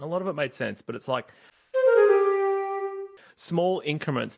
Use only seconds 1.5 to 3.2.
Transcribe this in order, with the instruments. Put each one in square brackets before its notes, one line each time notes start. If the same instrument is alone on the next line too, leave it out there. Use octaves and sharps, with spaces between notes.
[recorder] C5
A#4
G#4
G4